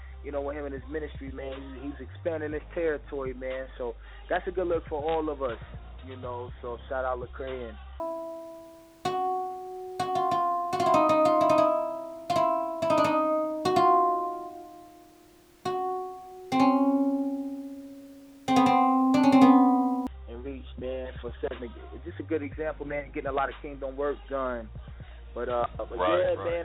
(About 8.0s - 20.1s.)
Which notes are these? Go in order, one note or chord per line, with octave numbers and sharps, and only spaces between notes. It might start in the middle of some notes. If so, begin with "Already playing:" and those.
Already playing: E4
F#4
F#4
F4
F4
F#4
F4
E4
D#4
D#4
F4
E4
D#4
E4
F4
E4
E4
D#4
D4
D#4
F#4
F4
F#4
C4
C#4
C4
B3
C4
D4
C#4
C4
B3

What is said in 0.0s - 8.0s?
you know, with him and his ministry, man. He's expanding his territory, man. So that's a good look for all of us, you know. So shout out Lecrae and,